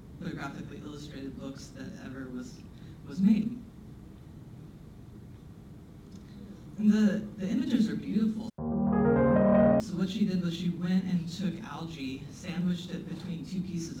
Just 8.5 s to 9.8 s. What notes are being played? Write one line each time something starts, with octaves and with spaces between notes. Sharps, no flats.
D#2
G3
D#2
G#4
C#3 A#4
D#2 C5
G3
D#5
D#2
C#3 D#5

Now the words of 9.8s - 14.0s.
So what she did was she went and took algae, sandwiched it between two pieces